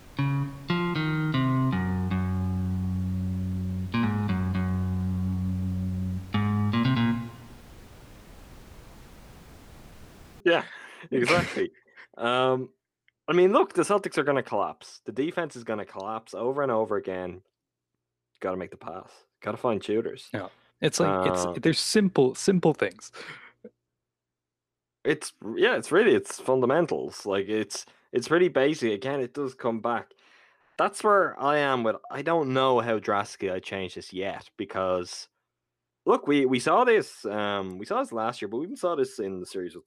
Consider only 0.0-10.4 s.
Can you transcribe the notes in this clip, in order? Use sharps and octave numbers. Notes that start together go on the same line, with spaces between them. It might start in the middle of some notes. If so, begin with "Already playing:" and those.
C#3
F3
D#3
C3
F#2
F#2
A#2
G#2
F#2
F#2
G#2
A#2
C3
A#2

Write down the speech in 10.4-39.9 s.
Yeah, exactly. um, I mean, look, the Celtics are going to collapse. The defense is going to collapse over and over again. Got to make the pass. Got to find shooters. Yeah, it's like Uh, it's there's simple simple things. It's yeah, it's really it's fundamentals. Like it's it's pretty basic. Again, it does come back. that's where I am with. I don't know how drastically I change this yet because look, we we saw this. Um, we saw this last year, but we even saw this in the series with